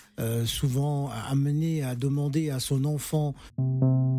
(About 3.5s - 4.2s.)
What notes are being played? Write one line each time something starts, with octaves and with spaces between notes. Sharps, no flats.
C3
C3